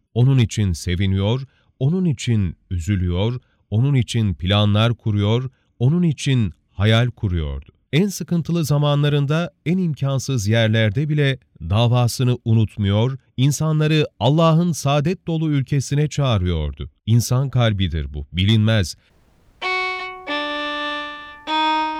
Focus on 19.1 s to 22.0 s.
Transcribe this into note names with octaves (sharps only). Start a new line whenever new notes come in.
F#4
D4
D#4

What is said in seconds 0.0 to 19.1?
Onun için seviniyor, onun için üzülüyor, onun için planlar kuruyor, onun için hayal kuruyordu. En sıkıntılı zamanlarında, en imkansız yerlerde bile davasını unutmuyor, insanları Allah'ın saadet dolu ülkesine çağırıyordu. İnsan kalbidir bu, bilinmez.